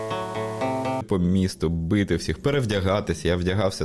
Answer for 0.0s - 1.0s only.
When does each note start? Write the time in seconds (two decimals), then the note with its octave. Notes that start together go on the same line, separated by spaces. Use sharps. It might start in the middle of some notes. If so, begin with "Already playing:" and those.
Already playing: A2
0.10 F#3
0.35 A2
0.61 C3
0.85 C3